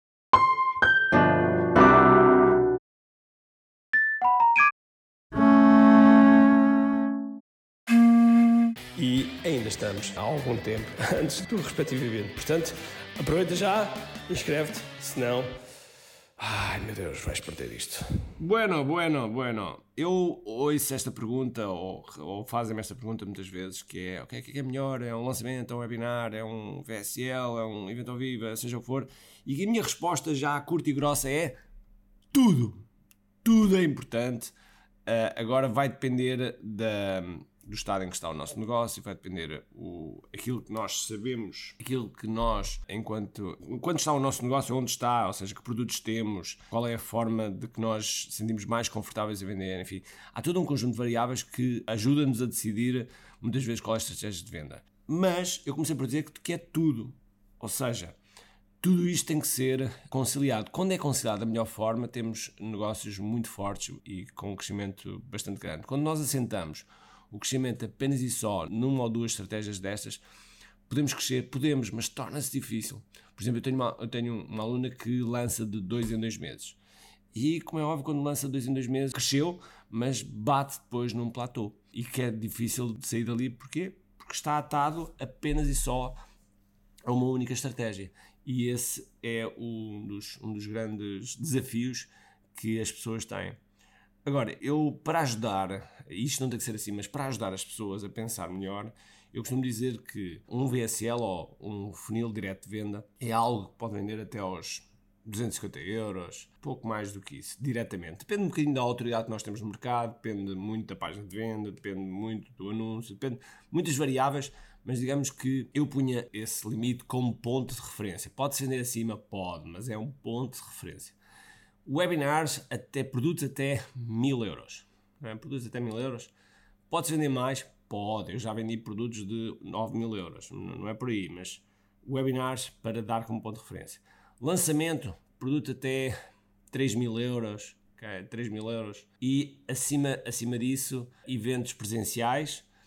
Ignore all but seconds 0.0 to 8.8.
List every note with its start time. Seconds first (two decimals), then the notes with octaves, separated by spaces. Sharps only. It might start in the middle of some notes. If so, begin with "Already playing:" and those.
0.33 C6
0.82 G6
1.12 G1 B2 F3 D4
1.76 C2 C3 D4 F#4 B4 D6
3.93 A6
4.22 F#5 B5
4.40 A#5
4.56 D6 G#6 D7 D#7
5.34 A3 C#4
7.89 A#3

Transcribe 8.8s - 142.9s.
e ainda estamos há algum tempo antes do respectivo evento. Portanto, aproveita já, inscreve-te, senão. Ai meu Deus, vais perder isto. Bueno, bueno, bueno. Eu ouço esta pergunta, ou, ou fazem-me esta pergunta muitas vezes, que é o que é que é melhor? É um lançamento, é um webinar, é um VSL, é um evento ao vivo, seja o que for. E a minha resposta já curta e grossa é tudo. Tudo é importante. Uh, agora vai depender da do estado em que está o nosso negócio, vai depender o, aquilo que nós sabemos, aquilo que nós, enquanto, enquanto está o nosso negócio, onde está, ou seja, que produtos temos, qual é a forma de que nós sentimos mais confortáveis a vender, enfim. Há todo um conjunto de variáveis que ajuda-nos a decidir muitas vezes qual é a estratégia de venda. Mas eu comecei por dizer que é tudo. Ou seja, tudo isto tem que ser conciliado. Quando é conciliado da melhor forma, temos negócios muito fortes e com um crescimento bastante grande. Quando nós assentamos o crescimento apenas e só numa ou duas estratégias destas, podemos crescer, podemos, mas torna-se difícil. Por exemplo, eu tenho, uma, eu tenho uma aluna que lança de dois em dois meses. E, como é óbvio, quando lança dois em dois meses, cresceu, mas bate depois num platô. E que é difícil de sair dali, porquê? Porque está atado apenas e só a uma única estratégia. E esse é um dos, um dos grandes desafios que as pessoas têm. Agora, eu para ajudar, isto não tem que ser assim, mas para ajudar as pessoas a pensar melhor, eu costumo dizer que um VSL ou um funil direto de venda é algo que pode vender até aos 250 euros, pouco mais do que isso, diretamente. Depende um bocadinho da autoridade que nós temos no mercado, depende muito da página de venda, depende muito do anúncio, depende de muitas variáveis, mas digamos que eu punha esse limite como ponto de referência. Pode ser acima? Pode, mas é um ponto de referência webinars até produtos até mil euros. É? Produtos até mil euros. Podes vender mais? Pode. Eu já vendi produtos de 9 mil euros. Não é por aí, mas webinars para dar como ponto de referência. Lançamento, produto até 3 mil euros. Okay? 3 mil euros. E acima, acima disso, eventos presenciais